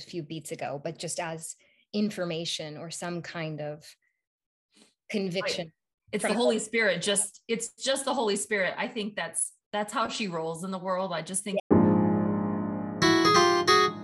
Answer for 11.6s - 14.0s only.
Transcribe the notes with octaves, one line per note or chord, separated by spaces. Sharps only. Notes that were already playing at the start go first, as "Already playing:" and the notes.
A#1 G#2 F3
E4 F#4
G#4
F4 G4
F#4 G#4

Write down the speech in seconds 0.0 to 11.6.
few beats ago but just as information or some kind of conviction right. it's the holy spirit just it's just the holy spirit i think that's that's how she rolls in the world i just think